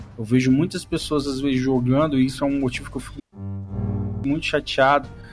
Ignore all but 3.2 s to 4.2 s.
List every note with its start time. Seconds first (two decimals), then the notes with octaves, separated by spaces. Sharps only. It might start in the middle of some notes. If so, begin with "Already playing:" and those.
3.34 G2
3.67 A#1 G2